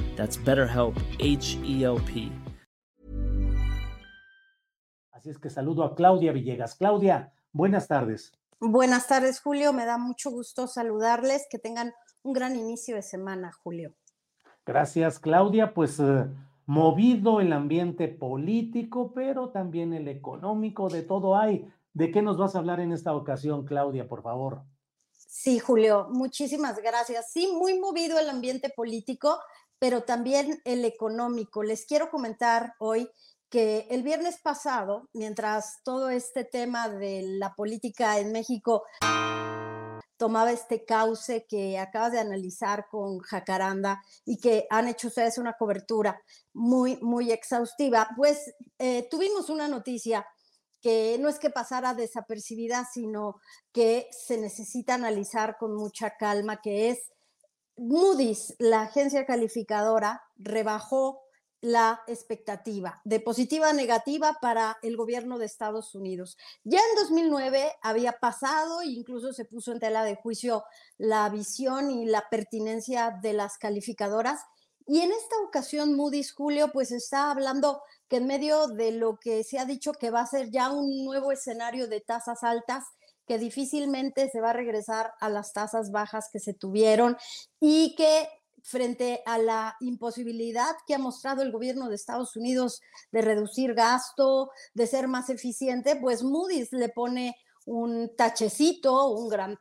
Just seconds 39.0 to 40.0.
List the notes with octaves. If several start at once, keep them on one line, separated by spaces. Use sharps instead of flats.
A2 D#4 F4 D#5 G5 A5